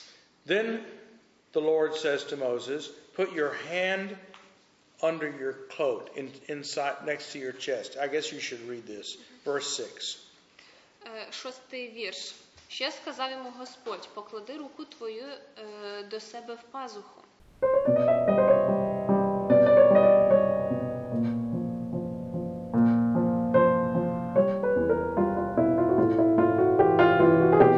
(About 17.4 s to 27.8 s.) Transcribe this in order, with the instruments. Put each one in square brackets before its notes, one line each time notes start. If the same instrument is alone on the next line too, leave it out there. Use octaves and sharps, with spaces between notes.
[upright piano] C5
C#5
B2 D5
D#5
E5
G3 D#5
C5
C#5
G3
G3
B2 D5
D5
C#5
G3 D#5
D5
G3 C#5
B2
A#2
F3
F3
F3
A#2
F3
F3 C5
F3
G3 C#5
B4
E2
A#4
G3 F4
F4
B2 E4
F4
F#4
A2 F4
E4
A2 F4
F#4
E3 G4
F4
E3 F4
F#4
G#4
B2 G4